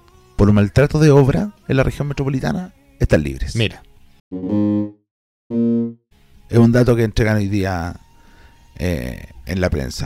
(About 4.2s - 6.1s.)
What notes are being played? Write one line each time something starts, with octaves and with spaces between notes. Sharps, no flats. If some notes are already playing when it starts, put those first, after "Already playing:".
F#2
F#2
G#2
A#2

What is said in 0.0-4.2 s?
por maltrato de obra en la región metropolitana están libres. Mira.